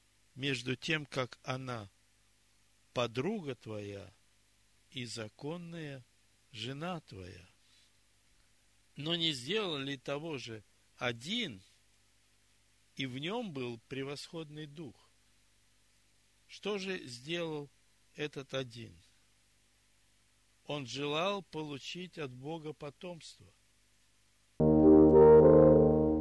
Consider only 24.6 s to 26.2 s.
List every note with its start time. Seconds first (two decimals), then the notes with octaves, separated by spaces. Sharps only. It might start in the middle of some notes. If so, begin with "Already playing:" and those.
Already playing: D#2 D#3
24.82 D#4 G4
25.12 G4 A#4
25.41 A4 C5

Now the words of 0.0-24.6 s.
между тем, как она подруга твоя и законная жена твоя. Но не сделал ли того же один, и в нем был превосходный дух? Что же сделал этот один? Он желал получить от Бога потомство.